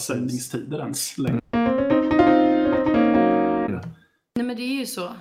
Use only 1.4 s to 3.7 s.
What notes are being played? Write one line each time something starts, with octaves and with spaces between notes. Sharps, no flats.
A#3
C4
C#4
C4 D#4
D#4
F4
C4 D#4
C#4
C4 D#4
D#4
A#3 C#4
F#3 A#3